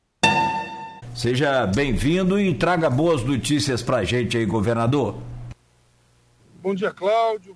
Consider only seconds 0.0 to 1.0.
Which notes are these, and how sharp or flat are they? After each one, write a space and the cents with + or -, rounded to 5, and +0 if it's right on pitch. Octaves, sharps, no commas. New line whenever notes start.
A5 +35